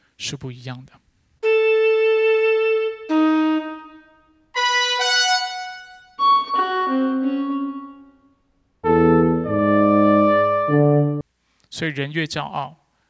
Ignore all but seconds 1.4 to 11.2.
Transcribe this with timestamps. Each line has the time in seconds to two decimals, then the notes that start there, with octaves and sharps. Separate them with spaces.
1.43 A4
3.09 D#4
4.55 B4 B5
5.00 F#5
6.20 C#6
6.55 F#4
6.88 C4
7.23 C#4
8.85 E2 A4
9.46 G#2 D5
10.68 D3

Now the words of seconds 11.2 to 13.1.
所以人越骄傲，